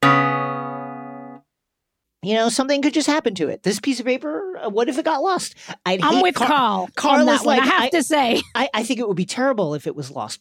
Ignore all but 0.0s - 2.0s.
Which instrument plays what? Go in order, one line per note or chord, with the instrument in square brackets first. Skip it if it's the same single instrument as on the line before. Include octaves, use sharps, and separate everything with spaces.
[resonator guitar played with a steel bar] C#3 B3 C#4